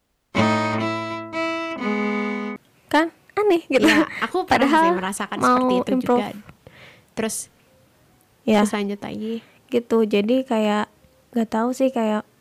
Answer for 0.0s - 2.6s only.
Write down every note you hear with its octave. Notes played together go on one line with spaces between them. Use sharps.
A2 D#4
E4
E4
G#3 B3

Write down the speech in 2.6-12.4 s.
kan aneh gitu Iya, aku pernah sih merasakan seperti itu improve. juga. Terus ya terus lanjut lagi. gitu jadi kayak nggak tahu sih kayak